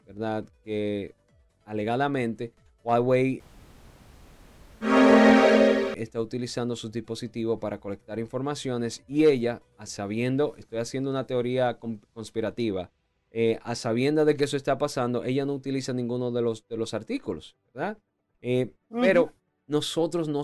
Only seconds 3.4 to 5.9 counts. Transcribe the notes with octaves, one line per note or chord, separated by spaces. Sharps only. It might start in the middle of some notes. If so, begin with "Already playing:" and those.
A3 C4 G4 A#4 C#5 D#5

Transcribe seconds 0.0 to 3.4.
¿verdad? Que alegadamente Huawei